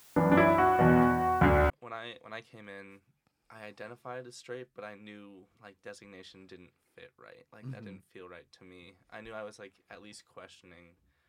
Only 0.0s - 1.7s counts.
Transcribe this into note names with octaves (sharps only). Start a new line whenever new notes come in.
F#2 E3 D4
D4
E4
F#4
E2 B2
D2 D3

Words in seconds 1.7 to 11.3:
When I when I came in, I identified as straight, but I knew like designation didn't fit right. Like that Mhm. didn't feel right to me. I knew I was like at least questioning,